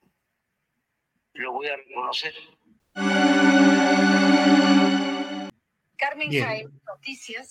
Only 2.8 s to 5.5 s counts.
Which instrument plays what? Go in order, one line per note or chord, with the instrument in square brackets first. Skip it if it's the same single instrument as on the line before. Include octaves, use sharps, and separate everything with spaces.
[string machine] G3 C#4 D4 F#5 F#6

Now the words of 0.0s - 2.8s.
lo voy a reconocer.